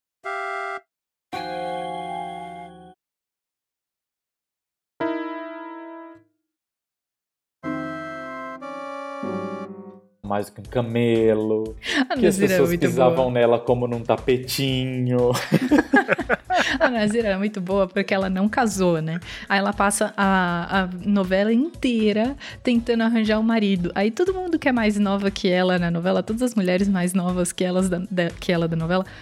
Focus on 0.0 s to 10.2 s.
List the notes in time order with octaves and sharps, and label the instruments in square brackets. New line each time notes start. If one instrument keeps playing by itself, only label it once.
[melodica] G4 E5 F5
[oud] D#2 F3 [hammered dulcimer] F#4 [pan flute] F5 [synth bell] G5 G#5
[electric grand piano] D#4 E4 A#4
[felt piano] F2 D#3 C4 [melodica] C5 E5 C6
[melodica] C#4 D5
[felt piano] G#2 F#3 G3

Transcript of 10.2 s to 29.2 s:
mais do que um camelo, A que as Nazira é pessoas muito pisavam boa. nela como num tapetinho. A Nazira era muito boa porque ela não casou, né? Aí ela passa a, a novela inteira tentando arranjar um marido. Aí todo mundo que é mais nova que ela na novela, todas as mulheres mais novas que, elas da, da- que ela da novela,